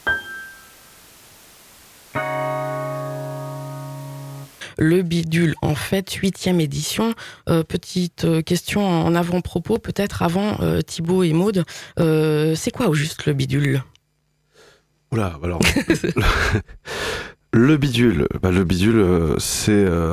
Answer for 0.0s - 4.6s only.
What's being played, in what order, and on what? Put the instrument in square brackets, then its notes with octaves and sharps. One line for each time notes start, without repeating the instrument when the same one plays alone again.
[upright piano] G6
[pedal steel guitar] C#3 D#4 F#4 G#4 F#5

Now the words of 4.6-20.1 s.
Le bidule en fait, huitième édition petite euh, question en avant-propos, peut-être avant euh, Thibaut et Maude. c'est quoi au juste le bidule? Oula, alors. le bidule, bah, le bidule, c'est